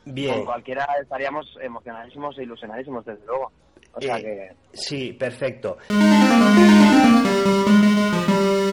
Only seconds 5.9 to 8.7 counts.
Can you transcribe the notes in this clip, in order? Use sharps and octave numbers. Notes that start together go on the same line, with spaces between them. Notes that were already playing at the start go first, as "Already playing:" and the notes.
Already playing: G#3
D#4
D4
C4
A#3
G#3
F4
D#4
D4
C4
A#3
G3
G3
G#3
G#3
G#3
F3
G3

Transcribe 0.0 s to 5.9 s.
Bien. Con cualquiera estaríamos emocionadísimos e ilusionadísimos, desde luego. O sea Eh, que... Sí, perfecto.